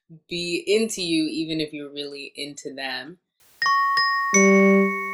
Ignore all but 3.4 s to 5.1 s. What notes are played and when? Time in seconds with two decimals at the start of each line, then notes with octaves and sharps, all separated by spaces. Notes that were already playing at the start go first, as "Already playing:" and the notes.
3.62 C#6 A#6
3.97 A#6
4.34 G3 C#7